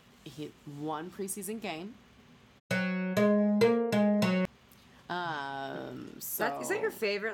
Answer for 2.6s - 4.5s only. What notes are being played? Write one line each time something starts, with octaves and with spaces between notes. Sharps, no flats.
F#3
G#3
A#3
G#3
F#3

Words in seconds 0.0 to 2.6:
he one preseason game.